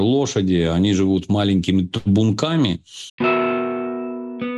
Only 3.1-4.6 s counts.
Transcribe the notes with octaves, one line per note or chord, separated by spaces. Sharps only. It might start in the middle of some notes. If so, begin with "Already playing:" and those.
B3 F#4 A#4 E5
B3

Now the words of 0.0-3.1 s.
лошади, они живут маленькими табунками,